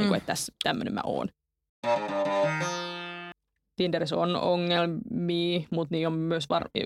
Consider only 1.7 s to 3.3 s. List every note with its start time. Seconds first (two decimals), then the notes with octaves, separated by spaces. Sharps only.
1.84 A#2
1.96 G#2
2.08 G2
2.25 G2
2.43 D#3
2.60 F3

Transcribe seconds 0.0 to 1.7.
niin kuin, että tässä tämmöinen mä oon.